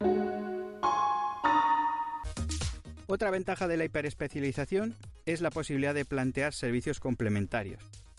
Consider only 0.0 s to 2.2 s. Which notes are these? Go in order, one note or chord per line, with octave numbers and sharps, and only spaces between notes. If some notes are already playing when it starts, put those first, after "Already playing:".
G#3 F#4
G#5 C6 C#6
A#5 B5 C#6 D#6 A6 A#6